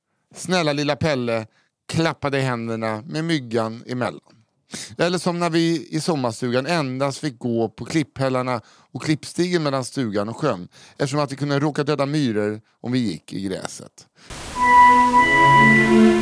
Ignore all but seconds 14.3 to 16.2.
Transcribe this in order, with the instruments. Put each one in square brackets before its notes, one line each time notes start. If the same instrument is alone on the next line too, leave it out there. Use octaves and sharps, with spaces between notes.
[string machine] B3 [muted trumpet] B5
[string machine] C#3 E4 [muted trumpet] B5
[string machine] A3 F4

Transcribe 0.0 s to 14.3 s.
snälla lilla Pelle, klappade i händerna med myggan emellan. Eller som när vi i sommarstugan endast fick gå på klipphällarna och klippstigen mellan stugan och sjön eftersom att vi kunde råka döda myror om vi gick i gräset.